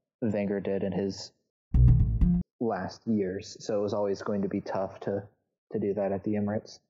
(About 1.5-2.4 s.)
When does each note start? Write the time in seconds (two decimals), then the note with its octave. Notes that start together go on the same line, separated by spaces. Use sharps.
1.74 B1
1.88 D#3
1.99 A1
2.21 F3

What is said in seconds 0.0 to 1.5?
Wenger did in his